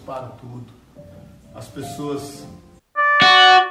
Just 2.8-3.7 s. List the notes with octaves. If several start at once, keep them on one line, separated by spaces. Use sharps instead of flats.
D5
F#4